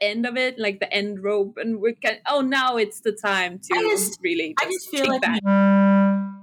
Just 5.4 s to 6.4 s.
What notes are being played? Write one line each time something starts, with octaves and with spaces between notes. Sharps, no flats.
G3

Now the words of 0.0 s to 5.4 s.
end of it, like the end rope, and we're kind. Of, Oh, now it's the time to I just- really. I just feel like we